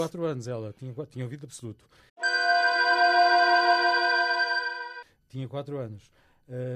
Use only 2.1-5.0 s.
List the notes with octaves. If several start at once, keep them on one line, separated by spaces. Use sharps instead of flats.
F4 B4 F5 G6